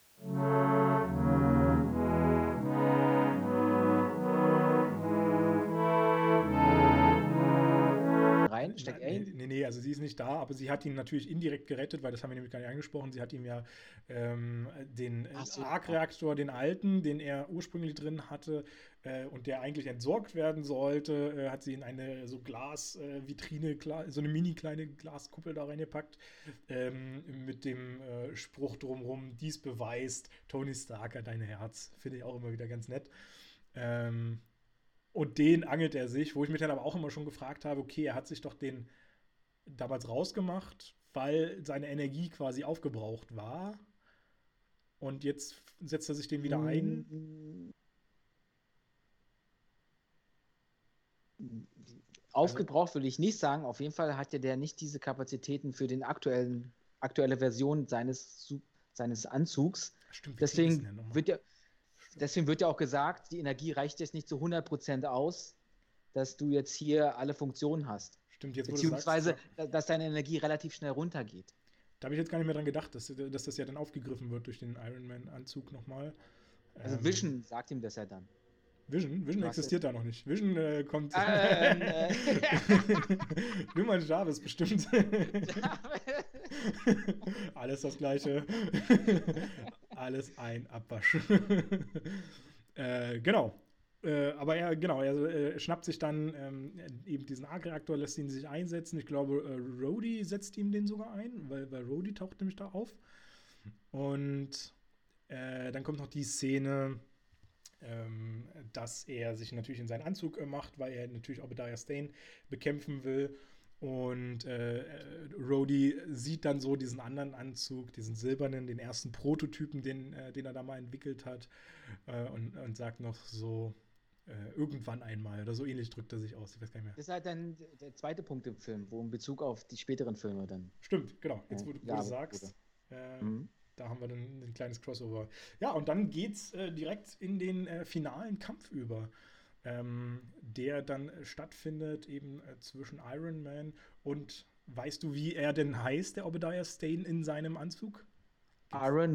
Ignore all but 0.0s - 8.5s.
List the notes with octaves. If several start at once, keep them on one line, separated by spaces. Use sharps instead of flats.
C#3 F#3 A3
D#2 C#3 F#3
E2 B2 G#3
C#3 G#3 B3 D#4
G#2 F#3 B3
D#3 F#3 B3
G#2 E3 G#3
E3 A3 E4
E2 C#3 G#3 D#4 A4
C#3 E3 G#3 D#4
E3 A3 C#4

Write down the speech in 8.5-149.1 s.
rein? Steckt er nee, ihn? nee, nee, also sie ist nicht da, aber sie hat ihn natürlich indirekt gerettet, weil das haben wir nämlich gar nicht angesprochen. Sie hat ihm ja ähm, den äh, so. Arc-Reaktor, den alten, den er ursprünglich drin hatte äh, und der eigentlich entsorgt werden sollte, äh, hat sie in eine so Glasvitrine, äh, so eine mini kleine Glaskuppel da reingepackt, ähm, mit dem äh, Spruch drumrum, dies beweist, Tony Stark hat dein Herz. Finde ich auch immer wieder ganz nett. Ähm, und den angelt er sich, wo ich mich dann aber auch immer schon gefragt habe, okay, er hat sich doch den damals rausgemacht, weil seine Energie quasi aufgebraucht war. Und jetzt setzt er sich den wieder ein. Aufgebraucht würde ich nicht sagen. Auf jeden Fall hat ja der nicht diese Kapazitäten für den aktuellen, aktuelle Version seines, seines Anzugs. Stimmt, Deswegen wird ja, deswegen wird ja auch gesagt, die Energie reicht jetzt nicht zu 100% aus, dass du jetzt hier alle Funktionen hast. Stimmt, jetzt Beziehungsweise, sagst, dass deine Energie relativ schnell runtergeht. da habe ich jetzt gar nicht mehr dran gedacht, dass, dass das ja dann aufgegriffen wird durch den Iron Man-Anzug nochmal. Also Ähm, Vision sagt ihm das ja dann. Vision? Vision existiert da noch nicht. Vision äh, kommt. Ähm, äh, Nur mal Jarvis bestimmt. Alles das gleiche. Alles ein Abwasch. äh, genau. Äh, aber er, genau, er äh, schnappt sich dann ähm, eben diesen Arc-Reaktor, lässt ihn sich einsetzen. Ich glaube, äh, Rhodey setzt ihm den sogar ein, weil, weil Rhodey taucht nämlich da auf. Und äh, dann kommt noch die Szene, ähm, dass er sich natürlich in seinen Anzug äh, macht, weil er natürlich Obadiah Stane bekämpfen will. Und äh, Rhodey sieht dann so diesen anderen Anzug, diesen silbernen, den ersten Prototypen, den, äh, den er da mal entwickelt hat, äh, und, und sagt noch so, äh, irgendwann einmal oder so ähnlich drückt er sich aus. Ich weiß gar nicht mehr. Das ist halt dann der zweite Punkt im Film, wo in Bezug auf die späteren Filme dann. Stimmt, genau. Jetzt, wo, du, wo du sagst, äh, mhm. da haben wir dann ein kleines Crossover. Ja, und dann geht's äh, direkt in den äh, finalen Kampf über. Ähm, der dann stattfindet eben äh, zwischen Iron Man und weißt du, wie er denn heißt, der Obadiah Stane in seinem Anzug? Iron